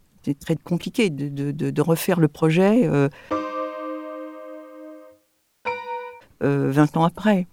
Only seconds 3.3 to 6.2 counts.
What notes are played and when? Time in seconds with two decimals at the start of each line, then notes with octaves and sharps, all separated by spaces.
3.31 D#4 C5 D6
5.65 B4 A#5 D7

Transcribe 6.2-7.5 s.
20 euh, ans après.